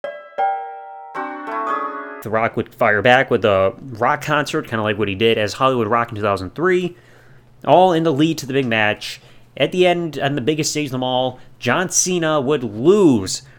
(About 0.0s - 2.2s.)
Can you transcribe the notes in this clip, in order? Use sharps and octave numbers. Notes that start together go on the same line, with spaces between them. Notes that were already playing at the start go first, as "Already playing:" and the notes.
D5 E5
A#4 D5 G5
C4 D4 F#4
A3 E4
C#4 D4 G#4 D#6